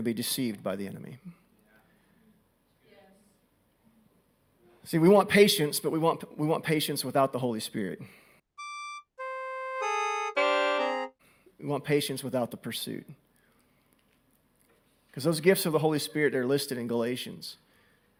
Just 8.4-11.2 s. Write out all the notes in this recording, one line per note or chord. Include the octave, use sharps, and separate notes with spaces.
D6
C5
G#4 A4 D#6
D4 G4 C5 F6
C4 G#4 A#5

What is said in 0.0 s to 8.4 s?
be deceived by the enemy. See, we want patience, but we want, we want patience without the Holy Spirit.